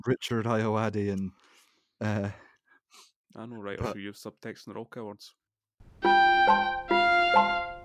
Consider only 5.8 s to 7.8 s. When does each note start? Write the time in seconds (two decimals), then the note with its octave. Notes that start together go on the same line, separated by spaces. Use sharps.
6.04 F4 G5
6.47 C5 A5 C6
6.91 F4 F5
7.34 C5 A5 C6